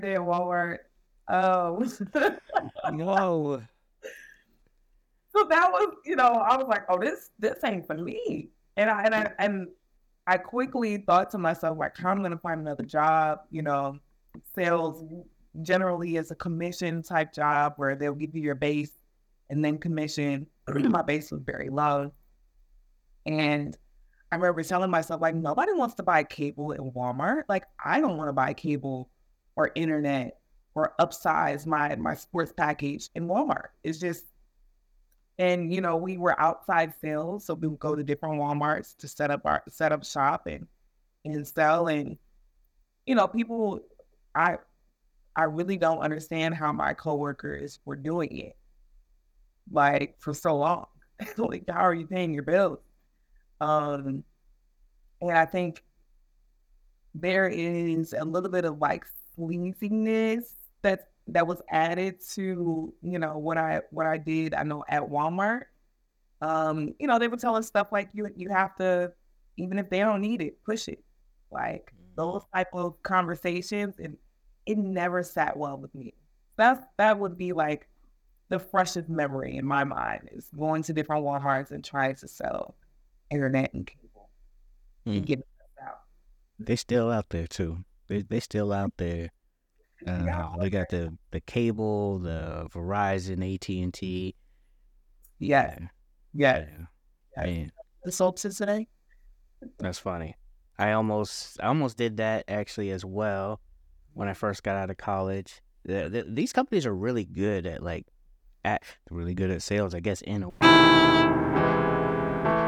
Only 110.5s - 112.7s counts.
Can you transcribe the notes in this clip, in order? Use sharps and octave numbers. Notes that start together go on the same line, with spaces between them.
E1 E2 C3 D#3 A3 E4
C#2 C3 E3 G#3
E3 A3